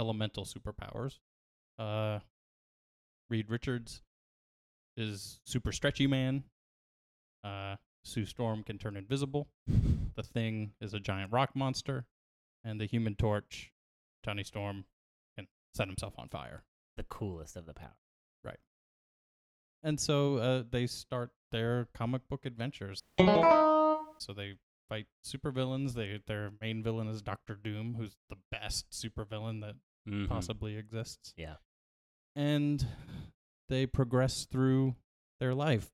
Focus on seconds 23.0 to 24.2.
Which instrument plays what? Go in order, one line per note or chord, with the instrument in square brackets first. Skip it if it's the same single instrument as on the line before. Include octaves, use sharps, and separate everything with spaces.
[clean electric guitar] F#3
G#3
E3
E4
D#4